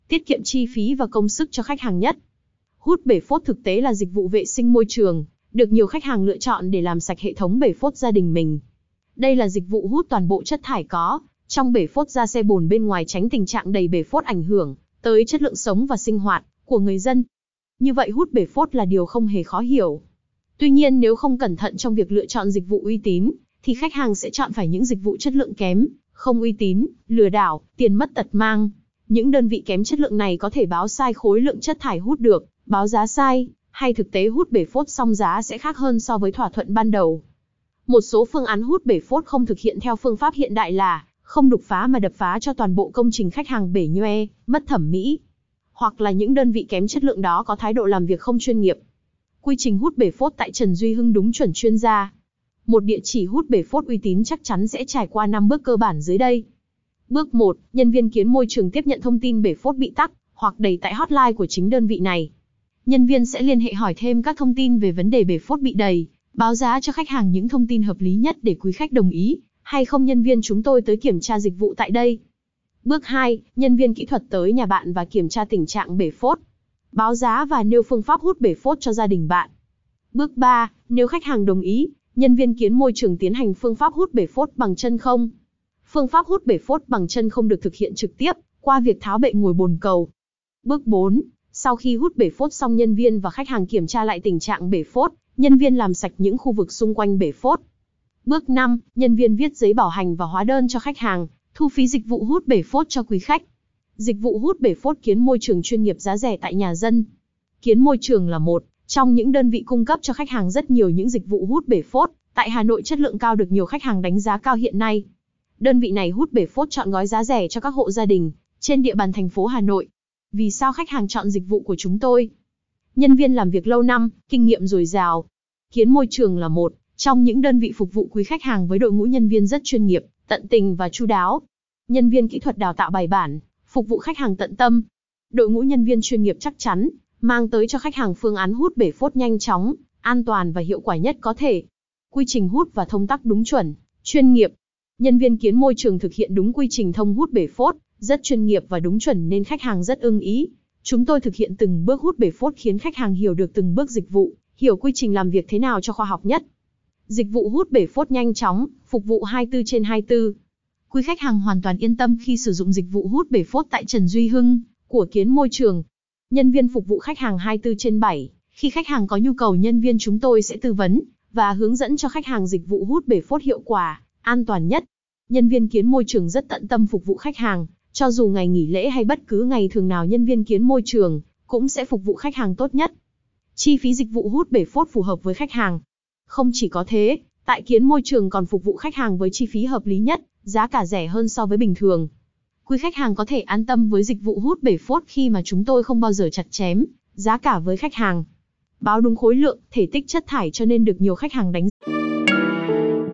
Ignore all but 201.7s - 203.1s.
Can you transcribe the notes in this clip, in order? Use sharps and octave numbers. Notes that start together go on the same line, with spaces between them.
D#2 D5
E3 G3 C#5 F6
D#2 A4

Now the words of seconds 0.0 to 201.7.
tiết kiệm chi phí và công sức cho khách hàng nhất? Hút bể phốt thực tế là dịch vụ vệ sinh môi trường, được nhiều khách hàng lựa chọn để làm sạch hệ thống bể phốt gia đình mình. Đây là dịch vụ hút toàn bộ chất thải có trong bể phốt ra xe bồn bên ngoài tránh tình trạng đầy bể phốt ảnh hưởng tới chất lượng sống và sinh hoạt của người dân. Như vậy hút bể phốt là điều không hề khó hiểu. Tuy nhiên nếu không cẩn thận trong việc lựa chọn dịch vụ uy tín, thì khách hàng sẽ chọn phải những dịch vụ chất lượng kém, không uy tín, lừa đảo, tiền mất tật mang. Những đơn vị kém chất lượng này có thể báo sai khối lượng chất thải hút được, báo giá sai, hay thực tế hút bể phốt xong giá sẽ khác hơn so với thỏa thuận ban đầu. Một số phương án hút bể phốt không thực hiện theo phương pháp hiện đại là không đục phá mà đập phá cho toàn bộ công trình khách hàng bể nhoe, mất thẩm mỹ. Hoặc là những đơn vị kém chất lượng đó có thái độ làm việc không chuyên nghiệp. Quy trình hút bể phốt tại Trần Duy Hưng đúng chuẩn chuyên gia. Một địa chỉ hút bể phốt uy tín chắc chắn sẽ trải qua 5 bước cơ bản dưới đây. Bước 1, nhân viên kiến môi trường tiếp nhận thông tin bể phốt bị tắc hoặc đầy tại hotline của chính đơn vị này. Nhân viên sẽ liên hệ hỏi thêm các thông tin về vấn đề bể phốt bị đầy, báo giá cho khách hàng những thông tin hợp lý nhất để quý khách đồng ý, hay không nhân viên chúng tôi tới kiểm tra dịch vụ tại đây. Bước 2, nhân viên kỹ thuật tới nhà bạn và kiểm tra tình trạng bể phốt. Báo giá và nêu phương pháp hút bể phốt cho gia đình bạn. Bước 3, nếu khách hàng đồng ý, nhân viên kiến môi trường tiến hành phương pháp hút bể phốt bằng chân không. Phương pháp hút bể phốt bằng chân không được thực hiện trực tiếp qua việc tháo bệ ngồi bồn cầu. Bước 4, sau khi hút bể phốt xong nhân viên và khách hàng kiểm tra lại tình trạng bể phốt, nhân viên làm sạch những khu vực xung quanh bể phốt. Bước 5, nhân viên viết giấy bảo hành và hóa đơn cho khách hàng, thu phí dịch vụ hút bể phốt cho quý khách. Dịch vụ hút bể phốt kiến môi trường chuyên nghiệp giá rẻ tại nhà dân. Kiến môi trường là một trong những đơn vị cung cấp cho khách hàng rất nhiều những dịch vụ hút bể phốt, tại Hà Nội chất lượng cao được nhiều khách hàng đánh giá cao hiện nay. Đơn vị này hút bể phốt chọn gói giá rẻ cho các hộ gia đình trên địa bàn thành phố Hà Nội. Vì sao khách hàng chọn dịch vụ của chúng tôi? Nhân viên làm việc lâu năm, kinh nghiệm dồi dào. Kiến môi trường là một trong những đơn vị phục vụ quý khách hàng với đội ngũ nhân viên rất chuyên nghiệp, tận tình và chu đáo. Nhân viên kỹ thuật đào tạo bài bản, phục vụ khách hàng tận tâm. Đội ngũ nhân viên chuyên nghiệp chắc chắn, mang tới cho khách hàng phương án hút bể phốt nhanh chóng, an toàn và hiệu quả nhất có thể. Quy trình hút và thông tắc đúng chuẩn, chuyên nghiệp. Nhân viên kiến môi trường thực hiện đúng quy trình thông hút bể phốt, rất chuyên nghiệp và đúng chuẩn nên khách hàng rất ưng ý. Chúng tôi thực hiện từng bước hút bể phốt khiến khách hàng hiểu được từng bước dịch vụ, hiểu quy trình làm việc thế nào cho khoa học nhất. Dịch vụ hút bể phốt nhanh chóng, phục vụ 24 trên 24. Quý khách hàng hoàn toàn yên tâm khi sử dụng dịch vụ hút bể phốt tại Trần Duy Hưng của Kiến Môi Trường. Nhân viên phục vụ khách hàng 24 trên 7. Khi khách hàng có nhu cầu nhân viên chúng tôi sẽ tư vấn và hướng dẫn cho khách hàng dịch vụ hút bể phốt hiệu quả, an toàn nhất. Nhân viên Kiến Môi Trường rất tận tâm phục vụ khách hàng, cho dù ngày nghỉ lễ hay bất cứ ngày thường nào nhân viên Kiến Môi Trường cũng sẽ phục vụ khách hàng tốt nhất. Chi phí dịch vụ hút bể phốt phù hợp với khách hàng. Không chỉ có thế, tại kiến môi trường còn phục vụ khách hàng với chi phí hợp lý nhất, giá cả rẻ hơn so với bình thường. Quý khách hàng có thể an tâm với dịch vụ hút bể phốt khi mà chúng tôi không bao giờ chặt chém, giá cả với khách hàng. Báo đúng khối lượng, thể tích chất thải cho nên được nhiều khách hàng đánh